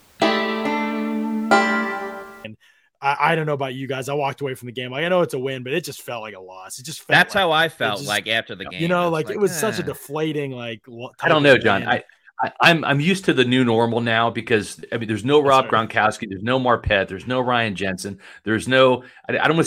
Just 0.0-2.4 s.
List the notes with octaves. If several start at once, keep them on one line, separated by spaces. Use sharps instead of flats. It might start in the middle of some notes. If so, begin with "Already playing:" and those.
G#3 A3 E4 G4 D5 E5
D4
G3 D4 E4 G4 C6 F6